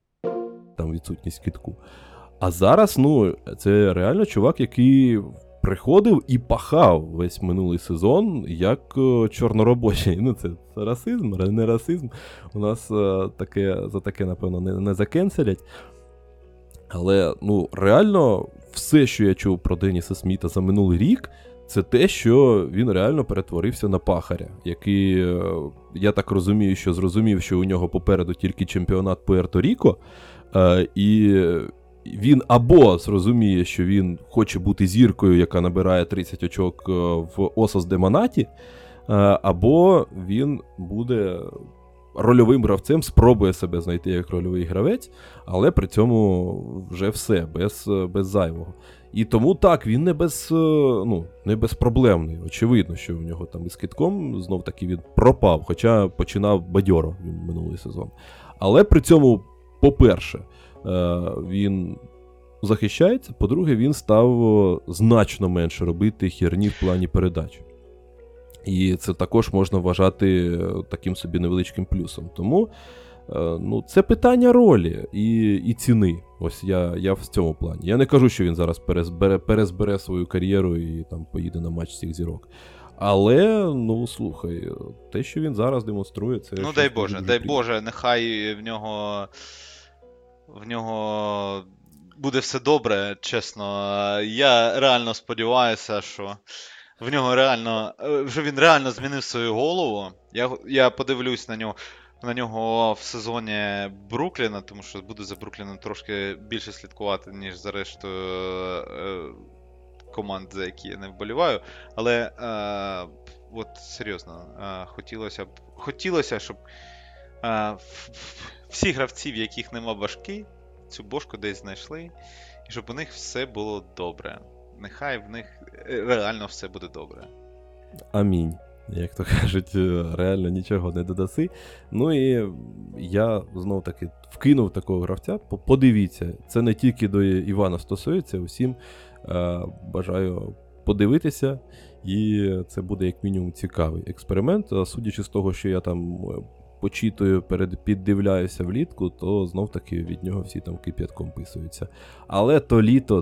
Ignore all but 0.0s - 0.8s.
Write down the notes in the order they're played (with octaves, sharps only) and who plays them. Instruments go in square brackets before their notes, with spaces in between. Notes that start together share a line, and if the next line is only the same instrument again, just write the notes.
[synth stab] F3 A#3 F4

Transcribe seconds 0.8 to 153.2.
там відсутність китку. А зараз, ну, це реально чувак, який приходив і пахав весь минулий сезон як е, чорноробочий. Ну, це расизм, не расизм. У нас е, таке за таке, напевно, не, не закенселять. Але ну, реально все, що я чув про Деніса Сміта за минулий рік, це те, що він реально перетворився на пахаря, який, е, я так розумію, що зрозумів, що у нього попереду тільки чемпіонат Пуерто-Ріко, е, і він або зрозуміє, що він хоче бути зіркою, яка набирає 30 очок е, в Осос де Монаті, або він буде рольовим гравцем спробує себе знайти як рольовий гравець, але при цьому вже все, без без зайвого. І тому так, він не без, е, ну, не безпроблемний. Очевидно, що в нього там із китком знов таки він пропав, хоча починав бадьоро минулий сезон. Але при цьому, по-перше, е, він. Захищається, по-друге, він став значно менше робити херні в плані передач. І це також можна вважати е, таким собі невеличким плюсом. Тому е, ну, це питання ролі і і ціни. Ось я я в цьому плані. Я не кажу, що він зараз перезбере перезбере свою кар'єру і там поїде на матч цих зірок. Але, ну слухай, те, що він зараз демонструє, це. Ну, дай Боже, дай Боже, нехай в нього. В нього буде все добре, чесно. Я реально сподіваюся, що в нього реально. Е, вже він реально змінив свою голову. Я я подивлюсь на нього на нього в сезоні Брукліна, тому що буду за Брукліном трошки більше слідкувати, ніж за рештою е, команд, за які я не вболіваю. Але е, от серйозно, е, хотілося б хотілося, щоб е, всі гравці, в яких нема башки, цю бошку десь знайшли, і щоб у них все було добре нехай в них е, реально все буде добре. Амінь. Як то кажуть, е, реально нічого не додаси. Ну і я знов таки вкинув такого гравця. Подивіться, це не тільки до Івана стосується, усім е, бажаю подивитися, і це буде як мінімум цікавий експеримент. Судячи з того, що я там почитую, перед, піддивляюся влітку, то знов таки від нього всі там кип'ятком писуються. Але то літо,